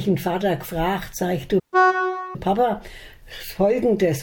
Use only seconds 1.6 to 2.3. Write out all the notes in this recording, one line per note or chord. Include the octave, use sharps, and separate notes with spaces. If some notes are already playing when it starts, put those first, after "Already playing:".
F#4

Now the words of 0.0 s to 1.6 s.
den Vater gefragt, sag ich, du